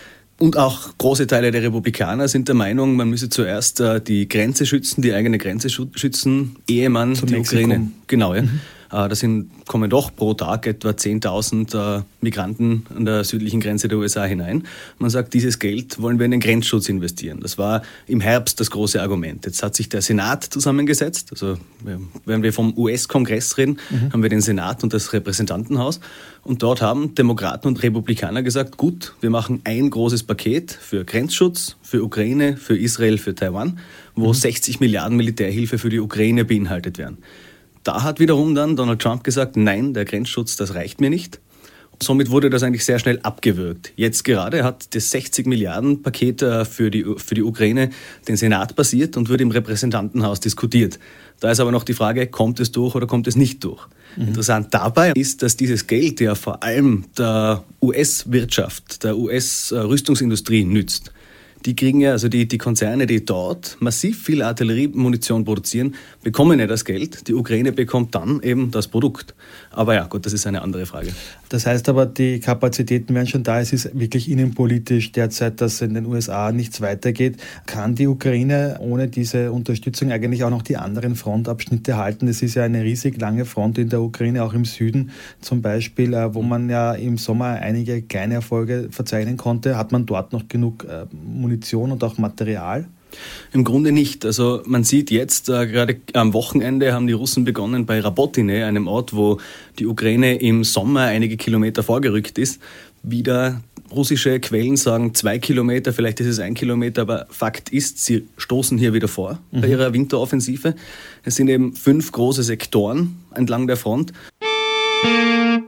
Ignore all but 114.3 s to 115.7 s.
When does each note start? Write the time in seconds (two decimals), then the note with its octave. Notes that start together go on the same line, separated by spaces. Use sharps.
114.43 A4 D6
115.04 A#3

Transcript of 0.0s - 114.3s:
und auch große Teile der Republikaner sind der Meinung, man müsse zuerst äh, die Grenze schützen, die eigene Grenze schützen, ehe man Zu die Mexiko. Ukraine. Genau, ja. Mhm. Äh, da sind, kommen doch pro Tag etwa 10.000 äh, Migranten an der südlichen Grenze der USA hinein. Man sagt, dieses Geld wollen wir in den Grenzschutz investieren. Das war im Herbst das große Argument. Jetzt hat sich der Senat zusammengesetzt. Also wenn wir vom US-Kongress reden, mhm. haben wir den Senat und das Repräsentantenhaus. Und dort haben Demokraten und Republikaner gesagt, gut, wir machen ein großes Paket für Grenzschutz, für Ukraine, für Israel, für Taiwan, wo mhm. 60 Milliarden Militärhilfe für die Ukraine beinhaltet werden. Da hat wiederum dann Donald Trump gesagt, nein, der Grenzschutz, das reicht mir nicht. Somit wurde das eigentlich sehr schnell abgewürgt. Jetzt gerade hat das 60 Milliarden Paket äh, für die, für die Ukraine den Senat passiert und wird im Repräsentantenhaus diskutiert. Da ist aber noch die Frage, kommt es durch oder kommt es nicht durch? Mhm. Interessant dabei ist, dass dieses Geld ja vor allem der US-Wirtschaft, der US-Rüstungsindustrie nützt die kriegen ja, also die, die Konzerne, die dort massiv viel Artilleriemunition produzieren, bekommen ja das Geld. Die Ukraine bekommt dann eben das Produkt. Aber ja, gut, das ist eine andere Frage. Das heißt aber, die Kapazitäten wären schon da. Es ist wirklich innenpolitisch derzeit, dass in den USA nichts weitergeht. Kann die Ukraine ohne diese Unterstützung eigentlich auch noch die anderen Frontabschnitte halten? Es ist ja eine riesig lange Front in der Ukraine, auch im Süden zum Beispiel, äh, wo man ja im Sommer einige kleine Erfolge verzeichnen konnte. Hat man dort noch genug? Äh, Munition und auch Material? Im Grunde nicht. Also man sieht jetzt, äh, gerade am Wochenende haben die Russen begonnen bei Rabotine, einem Ort, wo die Ukraine im Sommer einige Kilometer vorgerückt ist, wieder Russische Quellen sagen zwei Kilometer, vielleicht ist es ein Kilometer, aber Fakt ist, sie stoßen hier wieder vor mhm. bei ihrer Winteroffensive. Es sind eben fünf große Sektoren entlang der Front,